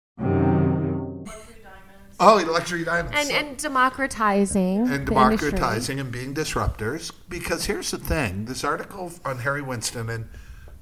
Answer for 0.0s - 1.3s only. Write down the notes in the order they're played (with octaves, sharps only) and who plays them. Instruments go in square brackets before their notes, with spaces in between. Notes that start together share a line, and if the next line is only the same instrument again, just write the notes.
[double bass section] F#2 C3 D#3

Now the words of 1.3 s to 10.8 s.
Oh, luxury diamonds. And, So- and democratizing. and the industry. democratizing and being disruptors. Because here's the thing: this article on Harry Winston, and